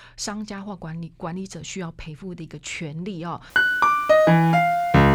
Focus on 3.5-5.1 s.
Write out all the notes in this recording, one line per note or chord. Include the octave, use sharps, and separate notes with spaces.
F#6
D6
D#5
E3
F5
C#2